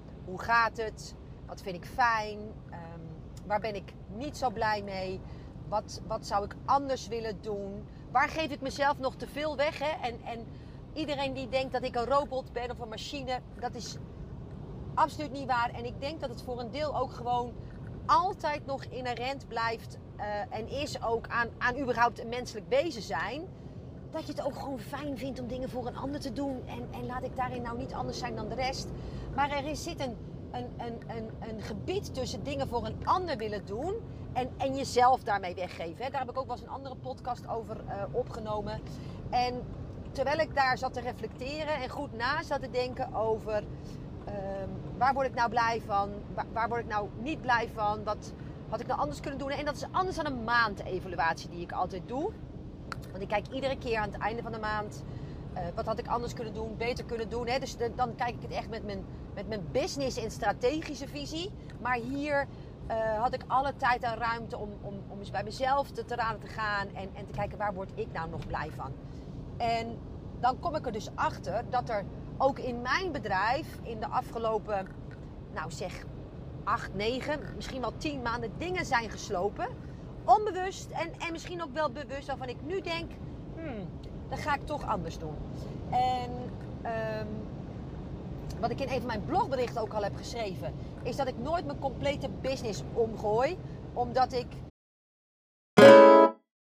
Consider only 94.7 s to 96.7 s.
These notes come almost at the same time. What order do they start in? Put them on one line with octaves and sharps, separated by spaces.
G#3 C#4 A3 E4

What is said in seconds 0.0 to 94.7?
hoe gaat het? Wat vind ik fijn? Um, waar ben ik niet zo blij mee? Wat, wat zou ik anders willen doen? Waar geef ik mezelf nog te veel weg? Hè? En, en iedereen die denkt dat ik een robot ben of een machine, dat is absoluut niet waar. En ik denk dat het voor een deel ook gewoon altijd nog inherent blijft uh, en is ook aan, aan überhaupt een menselijk wezen zijn. Dat je het ook gewoon fijn vindt om dingen voor een ander te doen. En, en laat ik daarin nou niet anders zijn dan de rest. Maar er is, zit een, een, een, gebied tussen dingen voor een ander willen doen en, en jezelf daarmee weggeven. Daar heb ik ook wel eens een andere podcast over uh, opgenomen. En terwijl ik daar zat te reflecteren en goed na zat te denken over um, waar word ik nou blij van, waar, word ik nou niet blij van, wat had ik nou anders kunnen doen. En dat is anders dan een maand evaluatie die ik altijd doe. Want ik kijk iedere keer aan het einde van de maand eh, wat had ik anders kunnen doen, beter kunnen doen. Hè? Dus dan kijk ik het echt met mijn, met mijn business en strategische visie. Maar hier uh, had ik alle tijd en ruimte om, om, om eens bij mezelf te, te raden te gaan. En, en te kijken waar word ik nou nog blij van. En dan kom ik er dus achter dat er ook in mijn bedrijf in de afgelopen, nou zeg, acht, negen, misschien wel tien maanden dingen zijn geslopen. Onbewust en, en misschien ook wel bewust waarvan ik nu denk, hmm, dat ga ik toch anders doen. En um, wat ik in een van mijn blogberichten ook al heb geschreven, is dat ik nooit mijn complete business omgooi. Omdat ik